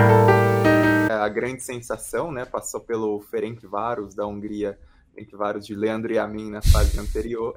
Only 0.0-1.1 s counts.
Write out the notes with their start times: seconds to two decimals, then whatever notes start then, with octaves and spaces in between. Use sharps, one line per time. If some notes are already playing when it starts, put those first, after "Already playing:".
Already playing: A2 G3 A#3 A#4
0.09 A4
0.28 G4
0.65 D#4
0.83 D#4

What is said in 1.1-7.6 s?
a grande sensação, né? Passou pelo Ferencváros da Hungria, Ferencváros de Leandro e Amin na fase anterior,